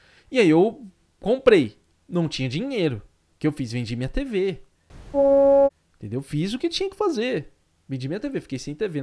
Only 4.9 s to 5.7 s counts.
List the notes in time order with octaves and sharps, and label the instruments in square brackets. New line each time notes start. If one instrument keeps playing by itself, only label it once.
[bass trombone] C#4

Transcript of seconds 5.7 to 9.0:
Entendeu? Fiz o que tinha que fazer. Vendi minha TV, fiquei sem TV.